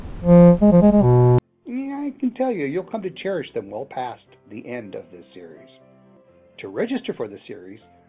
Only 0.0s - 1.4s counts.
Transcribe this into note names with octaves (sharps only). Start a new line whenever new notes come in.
F3
G#3
F3
G#3
G#3
B2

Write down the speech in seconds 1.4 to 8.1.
I can tell you, you'll come to cherish them well past the end of this series. To register for the series,